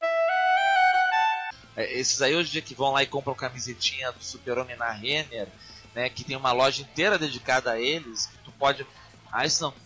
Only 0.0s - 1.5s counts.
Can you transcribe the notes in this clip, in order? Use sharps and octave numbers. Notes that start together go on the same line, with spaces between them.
E5
F#5
G5
F#5
F#5
A5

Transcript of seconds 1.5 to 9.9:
É, Esses aí hoje em dia que vão lá e compram camisetinha do Super-Homem na Renner, né? Que tem uma loja inteira dedicada a eles, que tu pode. Ah, isso não.